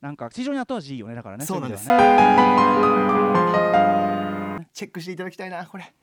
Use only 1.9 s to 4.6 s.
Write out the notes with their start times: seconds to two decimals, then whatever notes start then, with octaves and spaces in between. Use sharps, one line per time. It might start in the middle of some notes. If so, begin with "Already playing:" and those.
Already playing: B3 F5
1.98 G#3 G5
2.18 G2 G#5
2.38 B3 B5
2.57 G2 C6
2.77 G#3
2.83 D#6
2.96 G2
3.09 D6
3.15 G#3
3.34 F3 C6
3.54 F3 D#5
3.74 G2 F5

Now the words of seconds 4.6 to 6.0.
ね。チェックしていただきたいなこれ。